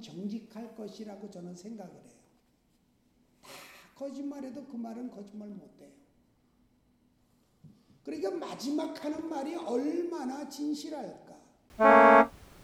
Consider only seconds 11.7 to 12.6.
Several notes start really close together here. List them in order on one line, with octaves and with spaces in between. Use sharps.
A3 C#4 A#3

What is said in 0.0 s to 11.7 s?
정직할 것이라고 저는 생각을 해요. 다 거짓말해도 그 말은 거짓말 못해요. 그러니까 마지막 하는 말이 얼마나 진실할까.